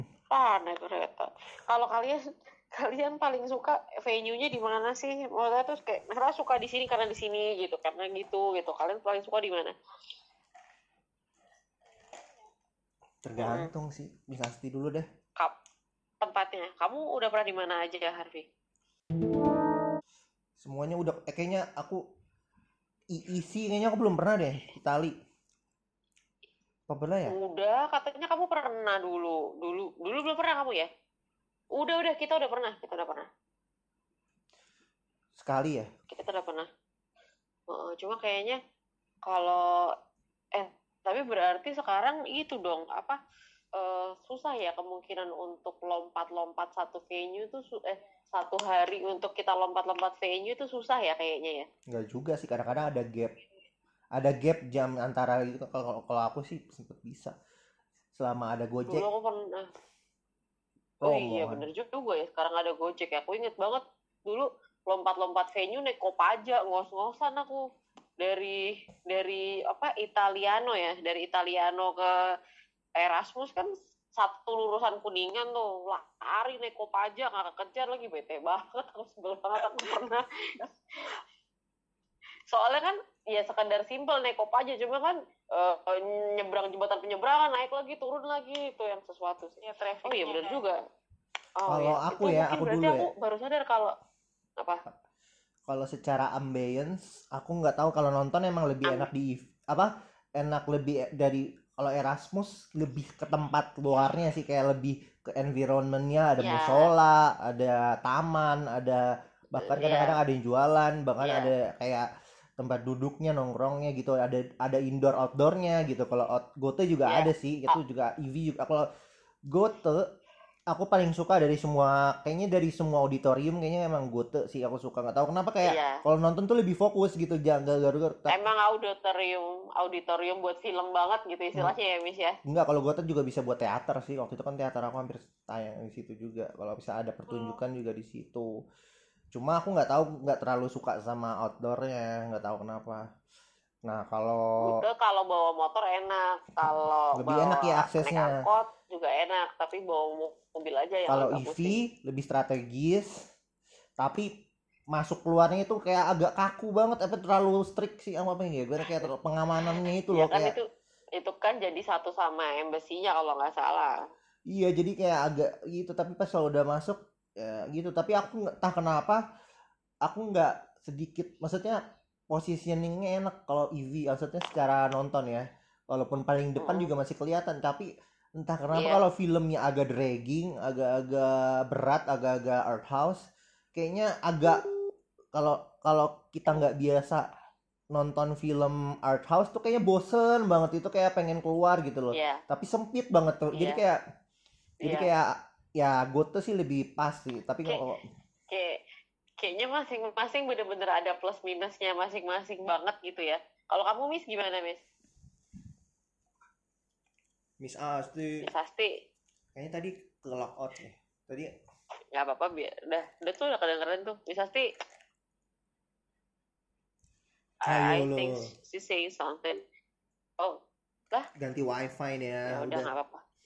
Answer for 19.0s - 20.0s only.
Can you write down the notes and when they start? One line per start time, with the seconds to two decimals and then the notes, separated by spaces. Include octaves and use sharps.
19.10 E3
19.22 A3
19.33 D4
19.45 D#4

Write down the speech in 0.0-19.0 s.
Ah, naik kereta. Kalau kalian kalian paling suka venue-nya di mana sih? Maksudnya tuh kayak suka di sini karena di sini gitu, karena gitu gitu. Kalian paling suka di mana? Tergantung sih, bisa pasti dulu deh. Kap tempatnya. Kamu udah pernah di mana aja ya, Harvey?